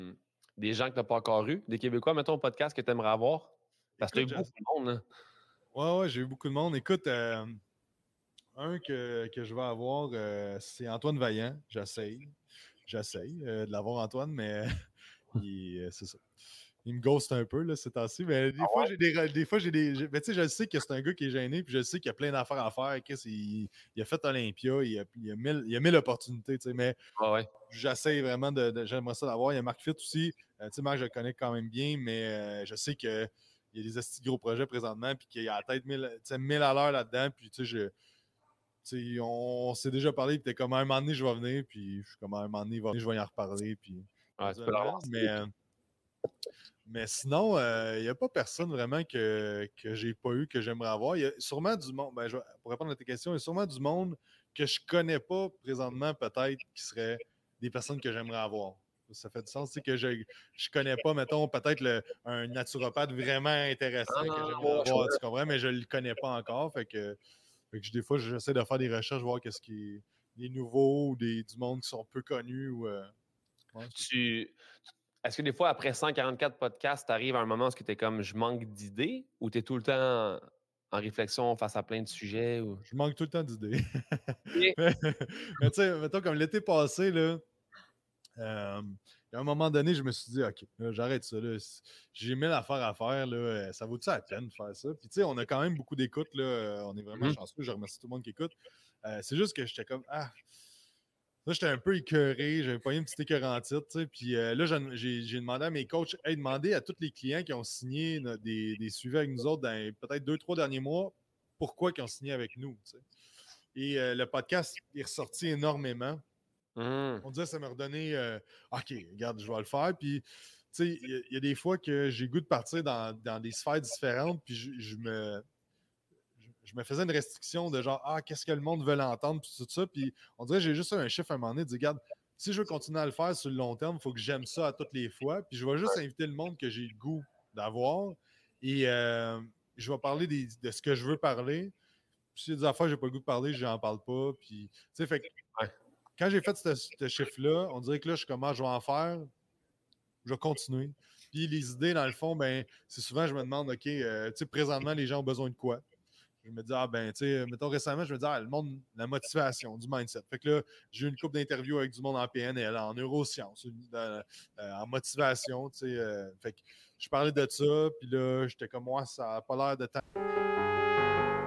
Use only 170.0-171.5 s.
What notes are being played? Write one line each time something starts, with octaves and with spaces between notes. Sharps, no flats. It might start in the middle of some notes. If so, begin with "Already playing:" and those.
G3 G#4
G3
G2
G3
G1
G1